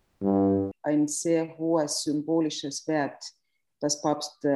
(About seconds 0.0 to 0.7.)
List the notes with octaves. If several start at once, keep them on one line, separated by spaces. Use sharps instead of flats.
G2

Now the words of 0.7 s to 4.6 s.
ein sehr hohes symbolisches Wert, dass Papst